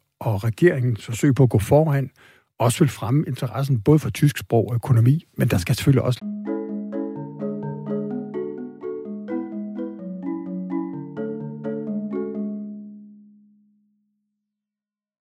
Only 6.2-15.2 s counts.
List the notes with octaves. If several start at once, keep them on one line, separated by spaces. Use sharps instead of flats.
G#3
C#4 E4 A4 C#5
G#3
C#4 E4 A4 C#5
D3
G#3 D4 G#4 C#5
D3
G#3 D4 G#4 C#5
B3
D4 F#4 A4
B3
D4 F#4 A4
G#3
B3 E4 B4
G#3
B3 E4 B4
F#3
C#4 E4
F#3
C#4 E4
D3
A3 D4 A4 C#5
D3
A3 D4 A4 C#5
G#3
C#4 F#4 A4
G#3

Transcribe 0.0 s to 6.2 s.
og regeringens forsøg på at gå foran, også vil fremme interessen både for tysk sprog og økonomi, men der skal selvfølgelig også